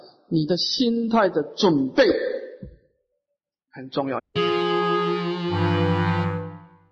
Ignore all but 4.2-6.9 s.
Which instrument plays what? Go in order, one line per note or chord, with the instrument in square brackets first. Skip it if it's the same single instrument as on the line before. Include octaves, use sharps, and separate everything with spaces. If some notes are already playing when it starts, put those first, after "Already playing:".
[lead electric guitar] F3 [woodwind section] G#4
[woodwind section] G2 E3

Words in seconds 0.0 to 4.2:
你的心态的准备很重要。